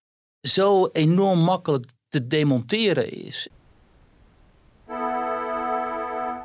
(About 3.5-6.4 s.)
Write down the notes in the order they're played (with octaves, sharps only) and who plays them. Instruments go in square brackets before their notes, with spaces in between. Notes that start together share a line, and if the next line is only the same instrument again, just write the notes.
[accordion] B3 E4 A4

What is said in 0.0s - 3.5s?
zo enorm makkelijk te demonteren is.